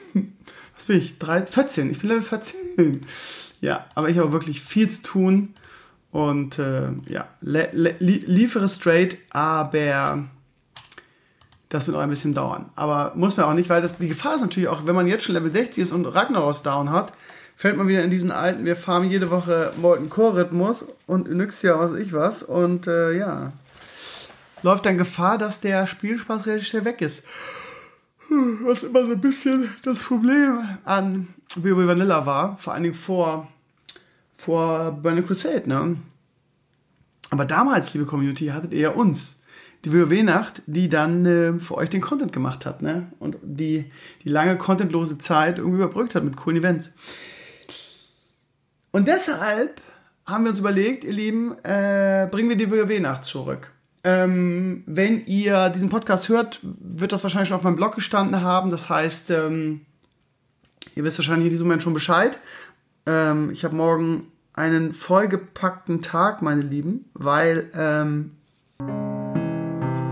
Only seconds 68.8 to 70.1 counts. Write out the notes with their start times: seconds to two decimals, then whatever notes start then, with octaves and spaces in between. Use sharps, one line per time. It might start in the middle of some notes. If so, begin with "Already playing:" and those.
Already playing: C3 C#4
68.88 G#3
69.35 E3
69.81 C3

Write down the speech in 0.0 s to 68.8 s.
Was bin ich? 3, 14. Ich bin Level 14. Ja, aber ich habe wirklich viel zu tun. Und äh, ja, liefere straight, aber das wird auch ein bisschen dauern. Aber muss man auch nicht, weil das, die Gefahr ist natürlich auch, wenn man jetzt schon Level 60 ist und Ragnaros down hat, fällt man wieder in diesen alten, wir farmen jede Woche Molten Core-Rhythmus und Nyxia, was ich was. Und äh, ja, läuft dann Gefahr, dass der Spielspaß relativ schnell weg ist. Was immer so ein bisschen das Problem an WoW Vanilla war, vor allen Dingen vor, vor Burning Crusade, ne? Aber damals, liebe Community, hattet ihr ja uns die WoW-Nacht, die dann äh, für euch den Content gemacht hat, ne? Und die, die lange contentlose Zeit irgendwie überbrückt hat mit coolen Events. Und deshalb haben wir uns überlegt, ihr Lieben, äh, bringen wir die WoW-Nacht zurück. Ähm, wenn ihr diesen Podcast hört, wird das wahrscheinlich schon auf meinem Blog gestanden haben. Das heißt, ähm, ihr wisst wahrscheinlich in diesem Moment schon Bescheid. Ähm, ich habe morgen einen vollgepackten Tag, meine Lieben, weil ähm,